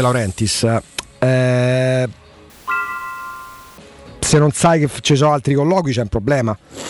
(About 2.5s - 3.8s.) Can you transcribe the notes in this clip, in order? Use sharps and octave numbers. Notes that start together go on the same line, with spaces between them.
C6 D6 F6 B6 E7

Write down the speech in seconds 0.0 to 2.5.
Laurentiis, eh,